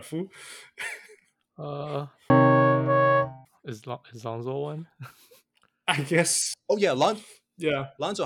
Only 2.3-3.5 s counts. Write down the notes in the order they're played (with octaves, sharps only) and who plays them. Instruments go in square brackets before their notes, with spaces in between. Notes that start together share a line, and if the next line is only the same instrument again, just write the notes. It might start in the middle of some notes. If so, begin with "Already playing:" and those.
Already playing: [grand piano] C3 D#3 [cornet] C#5
[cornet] C#5